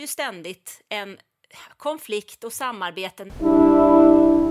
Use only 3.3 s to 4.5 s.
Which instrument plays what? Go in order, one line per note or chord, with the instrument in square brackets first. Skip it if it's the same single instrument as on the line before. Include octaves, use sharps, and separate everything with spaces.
[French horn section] G3 D4 E4